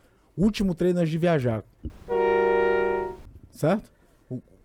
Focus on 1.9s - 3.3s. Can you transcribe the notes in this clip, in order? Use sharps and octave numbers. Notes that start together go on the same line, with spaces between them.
G3 E4 F#4 A#4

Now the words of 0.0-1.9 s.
Último treino antes de viajar,